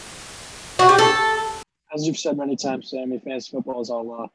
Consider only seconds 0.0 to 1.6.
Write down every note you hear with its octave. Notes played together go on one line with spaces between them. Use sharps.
F#4
G4
A4